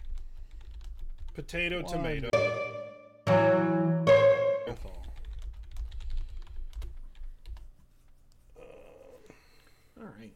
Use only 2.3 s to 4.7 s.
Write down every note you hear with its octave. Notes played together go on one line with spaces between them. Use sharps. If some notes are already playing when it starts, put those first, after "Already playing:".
D5
E3 F#3
C5 C#5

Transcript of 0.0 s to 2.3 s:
potato, tomato.